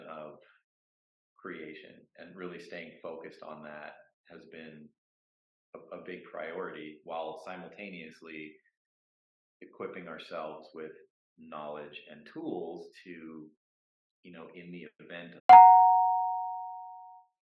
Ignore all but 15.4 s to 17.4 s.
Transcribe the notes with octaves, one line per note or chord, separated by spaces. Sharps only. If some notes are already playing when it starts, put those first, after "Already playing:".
F#5 A#5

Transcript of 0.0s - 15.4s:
of creation and really staying focused on that has been a, a big priority while simultaneously equipping ourselves with knowledge and tools to you know in the event